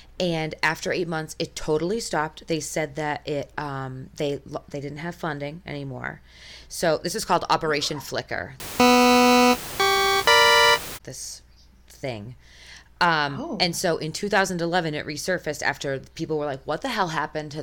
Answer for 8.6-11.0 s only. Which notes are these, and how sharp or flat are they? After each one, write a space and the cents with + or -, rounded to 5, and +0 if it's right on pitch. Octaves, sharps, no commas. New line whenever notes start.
B3 +0 E6 +0
G4 +0 C#6 +20
A#4 +0 D5 +0 B5 +0